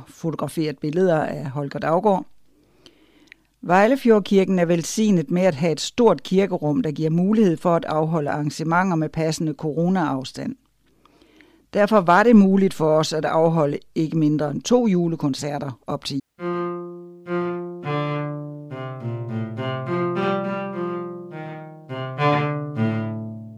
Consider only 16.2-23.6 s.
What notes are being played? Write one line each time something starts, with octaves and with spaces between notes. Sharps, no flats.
F3
F3
D3
C3
A#2
A2
C3
F3
G3
G3
F3
D#3
C3
D3
A2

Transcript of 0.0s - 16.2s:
fotograferet billeder af Holger Daggaard. Vejlefjordkirken er velsignet med at have et stort kirkerum, der giver mulighed for at afholde arrangementer med passende corona-afstand. Derfor var det muligt for os at afholde ikke mindre end to julekoncerter op til